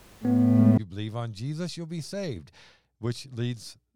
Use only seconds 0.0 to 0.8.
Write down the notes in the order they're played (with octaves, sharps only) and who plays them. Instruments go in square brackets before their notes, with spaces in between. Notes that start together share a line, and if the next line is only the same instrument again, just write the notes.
[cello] A2 [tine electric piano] B3
[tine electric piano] G#3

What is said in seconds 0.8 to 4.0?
You believe on Jesus, you'll be saved, which leads